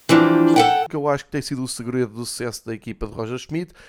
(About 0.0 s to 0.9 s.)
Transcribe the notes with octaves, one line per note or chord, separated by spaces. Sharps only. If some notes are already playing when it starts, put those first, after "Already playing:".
E3 F3 G3 D4
A4 F#5 G5